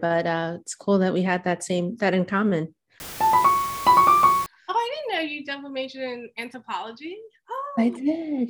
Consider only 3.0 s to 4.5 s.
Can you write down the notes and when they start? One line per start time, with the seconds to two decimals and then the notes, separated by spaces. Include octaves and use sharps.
3.21 A5
3.33 B5
3.44 C#6
3.87 B5
3.97 C#6
4.07 D6
4.23 C#6